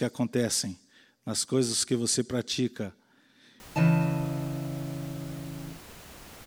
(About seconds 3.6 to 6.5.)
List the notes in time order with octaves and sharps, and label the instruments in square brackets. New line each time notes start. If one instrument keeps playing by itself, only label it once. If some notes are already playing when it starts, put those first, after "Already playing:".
[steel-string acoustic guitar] C#3 E3 D#5 A5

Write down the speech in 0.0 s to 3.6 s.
acontecem, nas coisas que você pratica